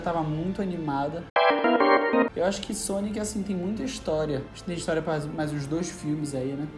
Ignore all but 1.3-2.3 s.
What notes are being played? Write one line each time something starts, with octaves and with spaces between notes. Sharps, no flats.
B4 D5 E5 G5 G#5 C6
D4 A#4
B3 E4 A#4 F5
D4 G4 A#4 C#5 C6
A#4
A#3 C4 A#4 D#5